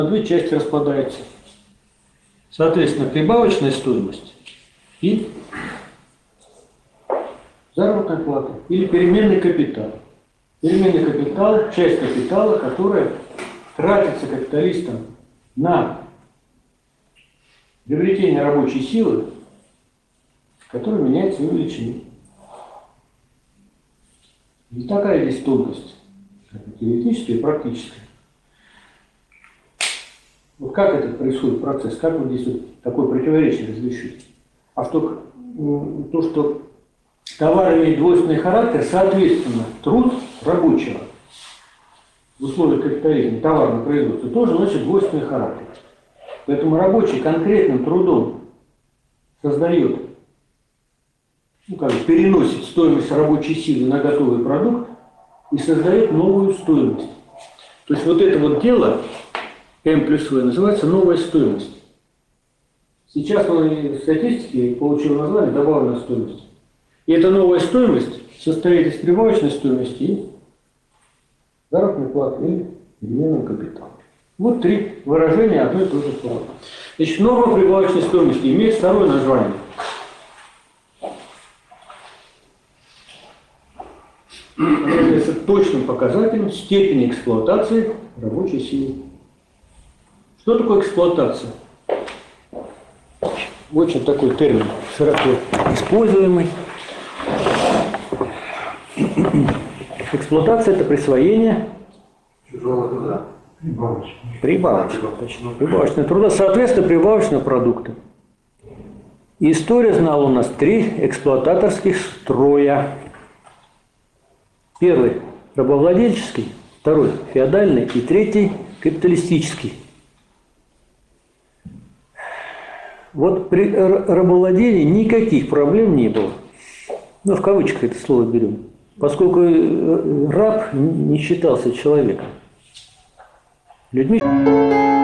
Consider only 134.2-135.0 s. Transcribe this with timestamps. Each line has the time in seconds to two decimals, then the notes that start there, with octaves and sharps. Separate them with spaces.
134.21 C#2 C#3 C#5
134.46 A4
134.71 G#4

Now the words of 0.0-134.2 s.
две части распадается. Соответственно, прибавочная стоимость и заработная плата или переменный капитал. Переменный капитал– часть капитала, которая тратится капиталистом на приобретение рабочей силы, которая меняется ее величиной. И такая здесь тонкость, теоретическая и практическая. Вот как этот происходит процесс, как вот здесь вот такое противоречие разрешить? А что, то, что товар имеет двойственный характер, соответственно, труд рабочего в условиях капитализма, товарного производства, тоже носит двойственный характер. Поэтому рабочий конкретным трудом создает, ну, как бы переносит стоимость рабочей силы на готовый продукт и создает новую стоимость. То есть вот это вот дело, М плюс В, называется новая стоимость. Сейчас он в статистике получил название добавленная стоимость. И эта новая стоимость состоит из прибавочной стоимости и заработной платы или переменного капитала. Вот три выражения одной и той же формы. Значит, норма прибавочной стоимости имеет второе название. Является точным показателем степени эксплуатации рабочей силы. Что такое эксплуатация? Очень такой термин, широко используемый. Эксплуатация– это присвоение Чужого труда. Прибавочно. Прибавочного, точно. Прибавочного труда, соответственно, прибавочного продукта. История знала у нас три эксплуататорских строя. Первый– рабовладельческий, второй– феодальный и третий– капиталистический. Вот при рабовладении никаких проблем не было. Ну, в кавычках это слово берем. Поскольку э, раб не считался человеком. Людьми